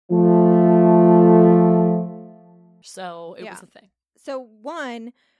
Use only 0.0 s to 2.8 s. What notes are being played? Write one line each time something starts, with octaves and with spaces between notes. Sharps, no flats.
F3 A3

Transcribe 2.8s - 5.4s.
So it Yeah. was a thing. So, one,